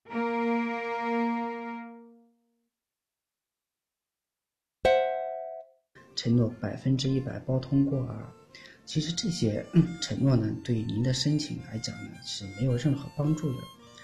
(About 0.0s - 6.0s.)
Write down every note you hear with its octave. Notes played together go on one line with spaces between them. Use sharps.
A#3 A#4
C5 E5 F#5